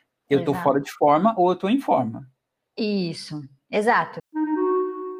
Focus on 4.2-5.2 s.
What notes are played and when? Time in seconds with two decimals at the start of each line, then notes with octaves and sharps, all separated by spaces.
4.35 D#4
4.46 D#4
4.56 F#4